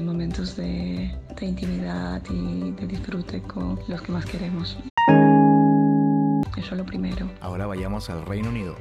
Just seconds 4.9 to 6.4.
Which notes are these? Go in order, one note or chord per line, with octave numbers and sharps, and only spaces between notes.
A#5
D#3 G#3 C#4 G#5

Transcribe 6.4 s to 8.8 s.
Eso es lo primero. Ahora vayamos al Reino Unido.